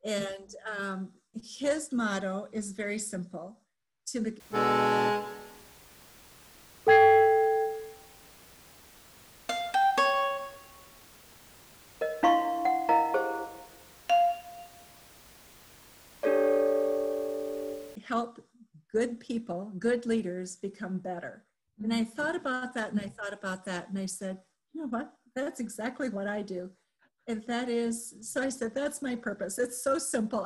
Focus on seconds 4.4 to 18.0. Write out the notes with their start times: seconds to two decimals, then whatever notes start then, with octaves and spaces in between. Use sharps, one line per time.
4.53 B2 D3 G#3 A4
6.87 A4 G5 G#6 C7
9.49 F5
9.74 G5
9.98 C#5
12.01 A#4 D#5
12.23 D4 E4 F5 C6 C#6
12.65 F#5
12.89 E4 A#4 D#5 F5 A#5
13.14 G4 G#4 C5
14.10 F5
16.23 D4 G4 A4 C#5 D5